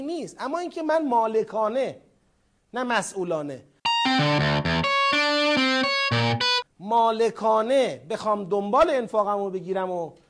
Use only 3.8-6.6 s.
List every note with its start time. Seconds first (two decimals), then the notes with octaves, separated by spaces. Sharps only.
3.86 A#5
4.05 C4
4.19 D3
4.40 D2
4.65 E2
4.84 C#5
5.13 D4
5.57 C4
5.83 C#5
6.12 A#2
6.41 B4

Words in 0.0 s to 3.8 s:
نیست. اما اینکه من مالکانه نه مسئولانه.